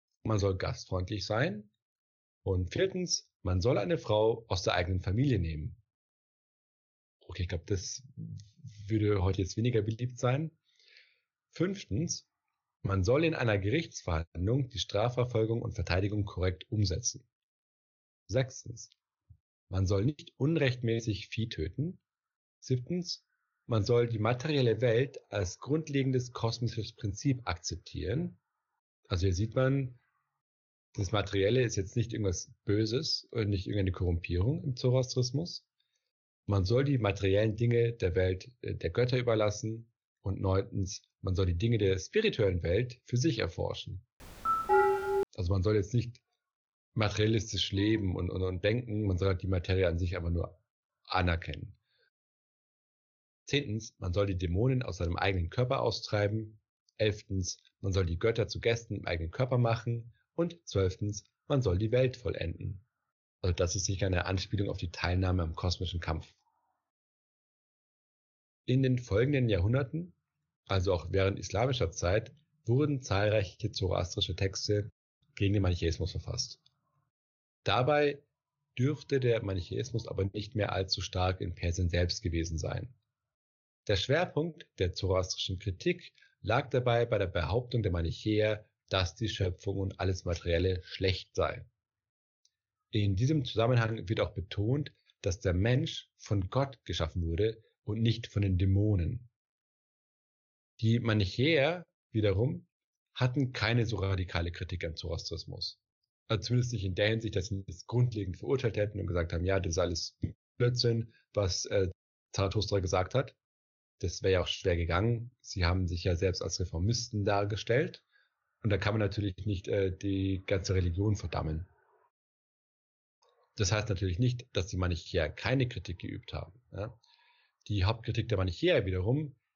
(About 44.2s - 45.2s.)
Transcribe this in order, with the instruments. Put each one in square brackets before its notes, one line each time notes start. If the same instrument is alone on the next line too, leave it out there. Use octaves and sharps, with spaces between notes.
[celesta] E6
[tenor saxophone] G4 [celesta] G#5 F6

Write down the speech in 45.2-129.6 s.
Also man soll jetzt nicht materialistisch leben und, und, und denken, man soll die Materie an sich aber nur anerkennen. Zehntens, man soll die Dämonen aus seinem eigenen Körper austreiben. Elftens, man soll die Götter zu Gästen im eigenen Körper machen. Und zwölftens, man soll die Welt vollenden. Also das ist sicher eine Anspielung auf die Teilnahme am kosmischen Kampf. In den folgenden Jahrhunderten, also auch während islamischer Zeit, wurden zahlreiche zoroastrische Texte gegen den Manichäismus verfasst. Dabei dürfte der Manichäismus aber nicht mehr allzu stark in Persien selbst gewesen sein. Der Schwerpunkt der zoroastrischen Kritik lag dabei bei der Behauptung der Manichäer, dass die Schöpfung und alles Materielle schlecht sei. In diesem Zusammenhang wird auch betont, dass der Mensch von Gott geschaffen wurde und nicht von den Dämonen. Die Manichäer wiederum hatten keine so radikale Kritik am Zoroastrismus. Also zumindest nicht in der Hinsicht, dass sie es grundlegend verurteilt hätten und gesagt haben, ja, das ist alles Blödsinn, was äh, Zarathustra gesagt hat das wäre ja auch schwer gegangen. Sie haben sich ja selbst als Reformisten dargestellt. Und da kann man natürlich nicht äh, die ganze Religion verdammen. Das heißt natürlich nicht, dass die Manichäer keine Kritik geübt haben. Ja? Die Hauptkritik der Manichäer wiederum